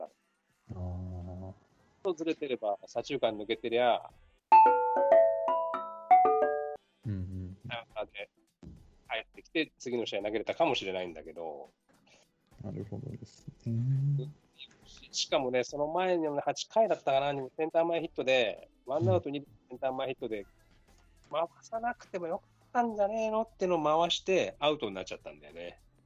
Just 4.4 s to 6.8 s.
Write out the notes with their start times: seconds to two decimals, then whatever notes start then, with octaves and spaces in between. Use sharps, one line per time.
4.52 A5
4.66 B4
4.96 C#5
5.12 E5
5.48 B5
5.74 E6
6.11 F#5
6.25 A4
6.42 D5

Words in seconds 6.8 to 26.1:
うんうん。サヨナラで帰ってきて、次の試合投げれたかもしれないんだけど、なるほどですね。ししかもね、その前にもね、8回だったかな、センター前ヒットで、ワンアウト2塁センター前ヒットで、回さなくてもよかったんじゃねえのってのを回して、アウトになっちゃったんだよね。